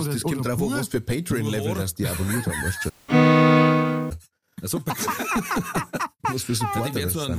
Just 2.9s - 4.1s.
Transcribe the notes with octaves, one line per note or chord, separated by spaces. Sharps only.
D#3 B3